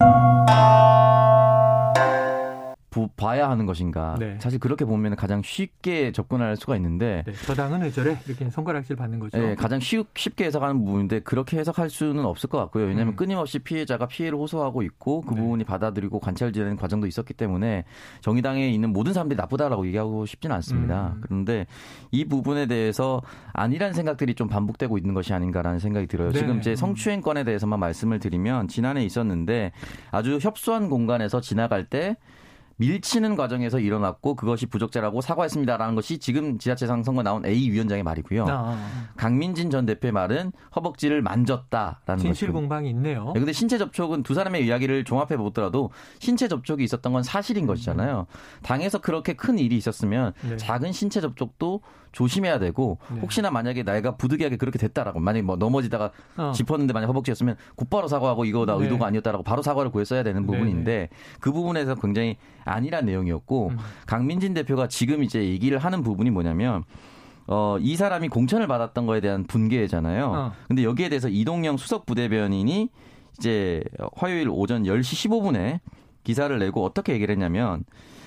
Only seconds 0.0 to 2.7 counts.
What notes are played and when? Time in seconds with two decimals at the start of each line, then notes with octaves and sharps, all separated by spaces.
0.01 B2 B3 F5 C#6
0.48 G#3 A3 E5
1.95 C3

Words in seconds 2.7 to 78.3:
봐야 하는 것인가. 네. 사실 그렇게 보면 가장 쉽게 접근할 수가 있는데 네, 저 당은 왜 저래? 이렇게 손가락질 받는 거죠. 예, 가장 쉬, 쉽게 해석하는 부분인데 그렇게 해석할 수는 없을 것 같고요. 왜냐하면 음. 끊임없이 피해자가 피해를 호소하고 있고 그 네. 부분이 받아들이고 관찰되는 과정도 있었기 때문에 정의당에 있는 모든 사람들이 나쁘다라고 얘기하고 싶지는 않습니다. 음. 그런데 이 부분에 대해서 아니라는 생각들이 좀 반복되고 있는 것이 아닌가라는 생각이 들어요. 네. 지금 이제 음. 성추행 건에 대해서만 말씀을 드리면 지난해 있었는데 아주 협소한 공간에서 지나갈 때 밀치는 과정에서 일어났고 그것이 부적절하고 사과했습니다라는 것이 지금 지자체상 선거 나온 A 위원장의 말이고요. 아, 강민진 전 대표의 말은 허벅지를 만졌다라는 진실. 공방이 있네요. 네, 근데 신체 접촉은 두 사람의 이야기를 종합해 보더라도 신체 접촉이 있었던 건 사실인 것이잖아요. 당에서 그렇게 큰 일이 있었으면 네. 작은 신체 접촉도 조심해야 되고 네. 혹시나 만약에 내가 부득이하게 그렇게 됐다라고 만약에 뭐 넘어지다가 어. 짚었는데 만약 허벅지였으면 곧바로 사과하고 이거 나 네. 의도가 아니었다라고 바로 사과를 구했어야 되는 부분인데 그 부분에서 굉장히 아니란 내용이었고 음. 강민진 대표가 지금 이제 얘기를 하는 부분이 뭐냐면 어, 이 사람이 공천을 받았던 거에 대한 분개잖아요. 어. 근데 여기에 대해서 이동영 수석 부대변인이 이제 화요일 오전 10시 15분에 기사를 내고 어떻게 얘기를 했냐면